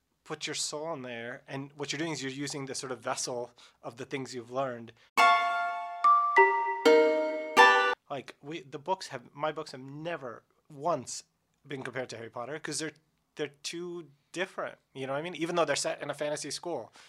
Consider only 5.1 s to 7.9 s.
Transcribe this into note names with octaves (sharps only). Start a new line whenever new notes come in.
F5 A5 C#6
D6
G4 A#5 B6
D#4 A#4
G4 B4 A5